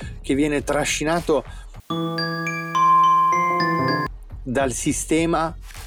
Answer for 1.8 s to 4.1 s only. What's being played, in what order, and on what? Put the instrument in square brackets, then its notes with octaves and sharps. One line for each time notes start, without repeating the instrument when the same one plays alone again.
[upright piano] E3 [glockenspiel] D6
[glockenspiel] G#6
D7
C6
C6
[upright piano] F3 [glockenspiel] C7
[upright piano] F3
[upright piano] E3 [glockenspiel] A6
[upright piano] C3
[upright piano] D3 [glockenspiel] G#6